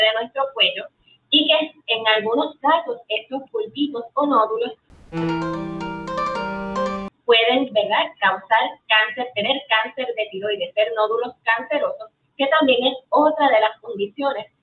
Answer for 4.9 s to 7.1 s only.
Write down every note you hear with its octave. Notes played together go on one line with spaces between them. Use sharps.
E3 A4
A#4
C5
G3 D5
A#4
C5
D5
C5
G3 A#4
C5
D5